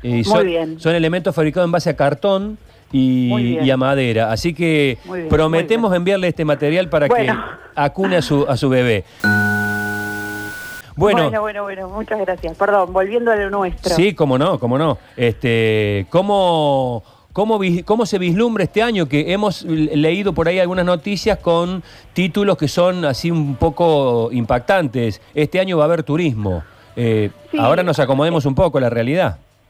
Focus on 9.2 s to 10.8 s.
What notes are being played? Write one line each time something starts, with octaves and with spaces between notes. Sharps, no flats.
G#2 F#6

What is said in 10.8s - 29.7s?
Bueno, bueno, bueno, bueno, muchas gracias. Perdón, volviendo a lo nuestro. Sí, cómo no, cómo no. Este, ¿cómo, cómo, cómo se vislumbra este año? Que hemos leído por ahí algunas noticias con títulos que son así un poco impactantes. Este año va a haber turismo. Eh, Sí. Ahora nos acomodemos un poco a la realidad.